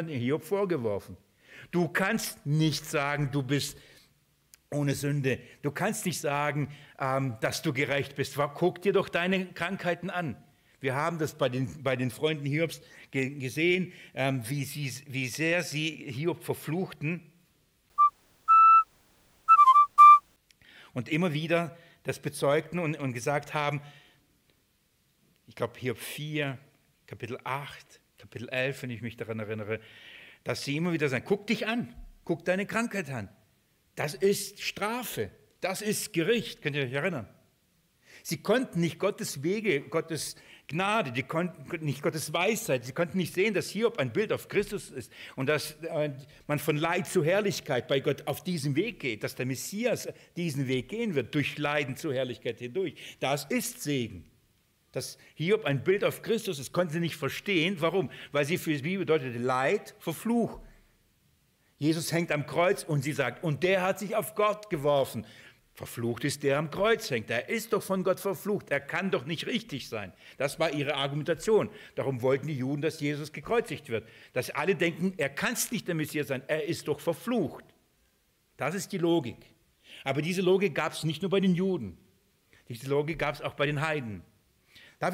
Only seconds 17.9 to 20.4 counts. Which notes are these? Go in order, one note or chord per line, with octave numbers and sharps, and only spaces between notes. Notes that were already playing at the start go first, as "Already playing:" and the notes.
D6
E6
E6
D6
C6
D6
D6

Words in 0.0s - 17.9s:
Hiob vorgeworfen? Du kannst nicht sagen, du bist ohne Sünde. Du kannst nicht sagen, ähm, dass du gerecht bist. Guck dir doch deine Krankheiten an. Wir haben das bei den, bei den Freunden Hiobs gesehen, ähm, wie, sie, wie sehr sie Hiob verfluchten